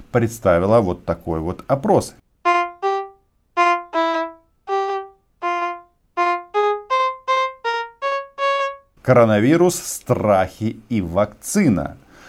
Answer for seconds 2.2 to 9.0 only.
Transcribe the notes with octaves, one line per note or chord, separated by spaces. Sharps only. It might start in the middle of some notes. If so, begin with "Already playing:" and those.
F4
G4
F4
E4
G4
F4
F4
G#4
C5
C5
A#4
C#5
C#5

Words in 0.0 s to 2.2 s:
представила вот такой вот опрос.